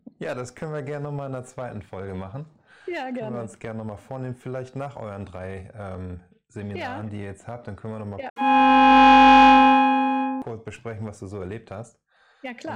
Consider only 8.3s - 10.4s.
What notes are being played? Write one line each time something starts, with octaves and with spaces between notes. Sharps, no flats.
C4 G#5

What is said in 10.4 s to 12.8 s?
kurz besprechen, was du so erlebt hast. Ja, klar.